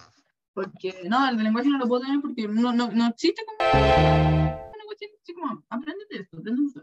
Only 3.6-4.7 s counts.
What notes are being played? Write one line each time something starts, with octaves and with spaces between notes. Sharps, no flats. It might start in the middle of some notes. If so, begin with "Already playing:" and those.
Already playing: F4 A4 C5 E5 G5
C#2 C#3
D#2 D#3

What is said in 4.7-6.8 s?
una cuestión así como, aprendete esto, aprende esto.